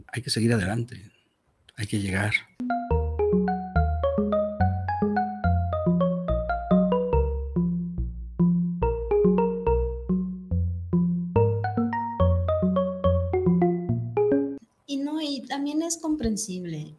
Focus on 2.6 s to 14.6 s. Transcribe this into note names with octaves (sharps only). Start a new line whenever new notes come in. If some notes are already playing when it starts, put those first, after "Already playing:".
Already playing: B3
F5
D#2 A#4
G#4
F#3
F#5
D#2 F5
C#5
G#3
D#5
F#2 F#5
G#5
G#3
F#5
F2 F5
D#5
F3
C#5
A#1 D#5
F5
F#3 D#5
B4
C#2 A#4
F3
A#1
F3
A#1 A#4
G#4
F#3
A#4
B1 A#4
F#3
F2
F3
G#2 A#4
F#5
A#3
A#5
F2 C#5
D#5
F#3
C#5
F2 C#5
F#4
F3
F4
A#2
G#4
C#4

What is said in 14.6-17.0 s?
Y no, y también es comprensible.